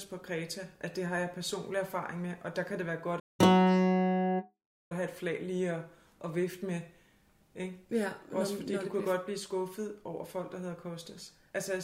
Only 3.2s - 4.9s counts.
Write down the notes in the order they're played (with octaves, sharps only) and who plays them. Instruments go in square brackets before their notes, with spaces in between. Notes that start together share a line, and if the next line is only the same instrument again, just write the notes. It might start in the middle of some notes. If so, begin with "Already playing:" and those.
[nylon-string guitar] F#3 F#4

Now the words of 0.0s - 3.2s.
på Kreta, at det har jeg personlig erfaring med, og der kan det være godt